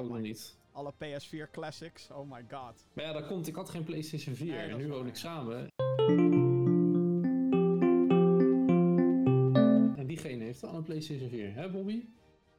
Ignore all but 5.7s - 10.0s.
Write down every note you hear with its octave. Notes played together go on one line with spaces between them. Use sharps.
C3 C5
A4
F3 D4
F4
C3 F4
F3 D4
F3
C4
F3 G4
C4 F4
F3 G4
C4
F3 F4
C4
C3 G4
A3 C4 D5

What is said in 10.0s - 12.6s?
En diegene heeft al een PlayStation 4. Hè, Bobby?